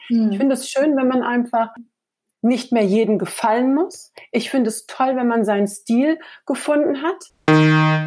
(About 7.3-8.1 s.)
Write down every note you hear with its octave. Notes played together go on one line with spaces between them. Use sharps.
D#3